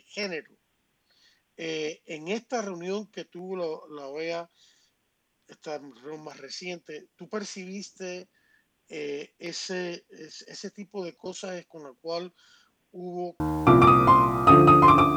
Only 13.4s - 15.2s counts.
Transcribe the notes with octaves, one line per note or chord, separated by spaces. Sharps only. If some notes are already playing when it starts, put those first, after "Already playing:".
Already playing: D#2 D#3
C2 A#2 F3 D6
D6
D#6
C6
D2 D3 F3 D#6
D#6
C6
D6
D6